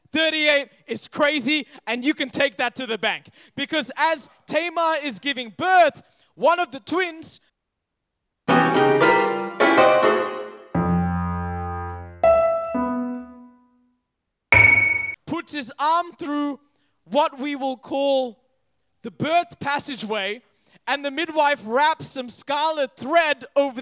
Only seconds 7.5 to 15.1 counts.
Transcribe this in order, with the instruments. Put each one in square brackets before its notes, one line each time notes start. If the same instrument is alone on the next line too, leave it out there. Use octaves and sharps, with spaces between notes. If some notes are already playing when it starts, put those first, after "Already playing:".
[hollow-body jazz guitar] E3 G3 B3 C#4 F#4 G4
C#3 D#4 G4
G3 F4 A#4 B4 D5
C#4 E4 F4 G4 C#5 D5
F#4 C5 D5 D#5 F#5 G5
A3 F#4 G#4 C5
[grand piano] F2
E5
B3
[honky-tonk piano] C#7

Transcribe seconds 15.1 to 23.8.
puts his arm through what we will call the birth passageway, and the midwife wraps some scarlet thread over